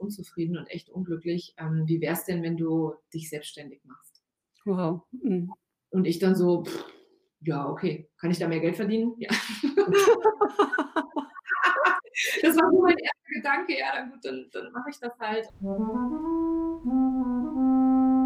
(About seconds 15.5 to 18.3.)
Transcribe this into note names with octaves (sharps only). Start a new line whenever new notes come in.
G3
A3
B3
D#4
D#4
E4
B3
C4
C4
B3
D#4
C4